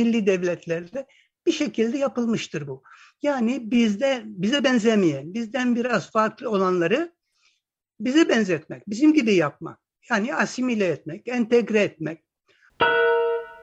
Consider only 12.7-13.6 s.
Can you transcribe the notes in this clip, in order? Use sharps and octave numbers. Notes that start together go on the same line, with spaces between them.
A#4 E5 A#5 E6 F#6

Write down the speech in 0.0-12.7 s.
milli devletlerde bir şekilde yapılmıştır bu. Yani bizde bize benzemeyen, bizden biraz farklı olanları bize benzetmek, bizim gibi yapmak. Yani asimile etmek, entegre etmek.